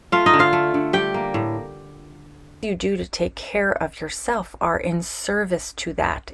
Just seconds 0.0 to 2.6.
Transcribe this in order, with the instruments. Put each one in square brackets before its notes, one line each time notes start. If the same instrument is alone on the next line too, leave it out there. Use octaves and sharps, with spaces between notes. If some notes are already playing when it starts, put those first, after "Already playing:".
[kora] A3 F4 F5
D#4 D#5
D3
F4 F5
A3
D3
G3 G4 G5
A#3
A2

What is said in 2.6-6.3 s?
you do to take care of yourself are in service to that.